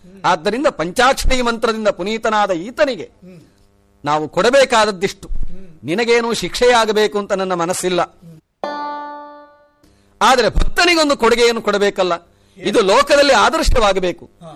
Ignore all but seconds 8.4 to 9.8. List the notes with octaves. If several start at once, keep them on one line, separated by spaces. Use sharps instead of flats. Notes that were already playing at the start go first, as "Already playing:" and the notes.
D4